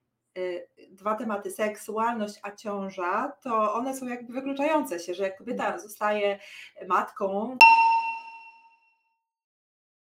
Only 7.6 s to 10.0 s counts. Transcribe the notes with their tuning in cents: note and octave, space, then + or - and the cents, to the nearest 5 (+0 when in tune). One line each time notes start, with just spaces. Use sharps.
A#5 -40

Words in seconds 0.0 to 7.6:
y, dwa tematy, seksualność a ciąża, to one są jakby wykluczające się, że jak kobieta zostaje matką,